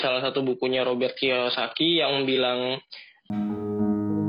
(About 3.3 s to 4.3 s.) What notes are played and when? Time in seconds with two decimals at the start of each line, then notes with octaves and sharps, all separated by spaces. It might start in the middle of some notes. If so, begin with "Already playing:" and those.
Already playing: G#2
3.50 G#3
3.79 G#2
4.09 D#3